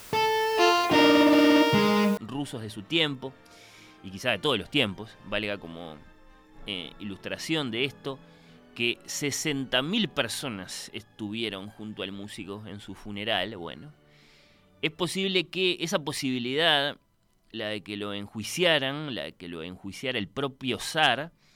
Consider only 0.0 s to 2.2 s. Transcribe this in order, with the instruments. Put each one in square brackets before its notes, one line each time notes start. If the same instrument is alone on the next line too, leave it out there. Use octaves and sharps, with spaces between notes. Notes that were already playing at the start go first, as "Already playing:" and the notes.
[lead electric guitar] A4
[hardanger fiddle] F4
[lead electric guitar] D4 D#4 [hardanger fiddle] A#4
[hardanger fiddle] A#4
[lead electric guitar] G#3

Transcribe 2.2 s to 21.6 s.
rusos de su tiempo, y quizá de todos los tiempos, valga como eh, ilustración de esto, que 60.000 personas estuvieron junto al músico en su funeral, bueno, es posible que esa posibilidad, la de que lo enjuiciaran, la de que lo enjuiciara el propio zar,